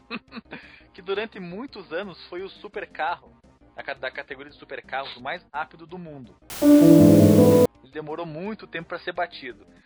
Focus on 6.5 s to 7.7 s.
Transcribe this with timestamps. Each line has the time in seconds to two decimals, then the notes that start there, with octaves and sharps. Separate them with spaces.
6.62 D4
6.81 E3
6.99 G#2
7.19 A3
7.38 B3